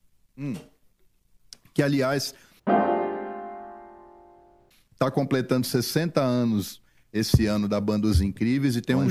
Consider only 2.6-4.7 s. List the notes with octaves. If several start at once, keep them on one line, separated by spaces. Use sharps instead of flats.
G#3 A3 C4 D4 F4 G4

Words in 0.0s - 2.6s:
Hum. Que, aliás,